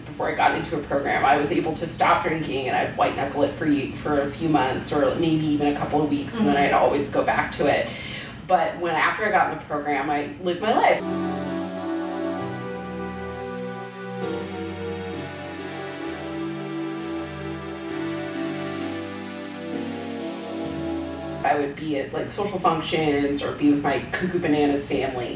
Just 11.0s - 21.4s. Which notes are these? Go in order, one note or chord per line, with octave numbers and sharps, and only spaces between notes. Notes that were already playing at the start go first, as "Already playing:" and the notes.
Already playing: F#2 C#3 F#3 D4 E4 F#4 G4
D4 F#4
G2 F#3 C#4 E4
D4 F#4
E4 G4
E2 B2 F#3 G4 B4
G4 B4
B2 F#3
F#2 E3 G3 F#4 A#4
F#2 C#3 E3 D4 F#4
E4 G4
E2 D3 G3
E2 D3 G3
G2 D3 G3 D4 F#4
C#4 E4
G2 E3 G3 B3 D4
B3 D4
G2 E3 G3 A#3 C#4
C#4 E4
E2 D3 G3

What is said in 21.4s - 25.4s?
I would be at like social functions or be with my cuckoo bananas family.